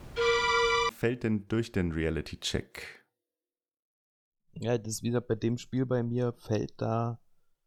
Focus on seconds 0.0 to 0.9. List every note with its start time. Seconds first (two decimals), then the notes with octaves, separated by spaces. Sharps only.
0.17 A#4 B5 D6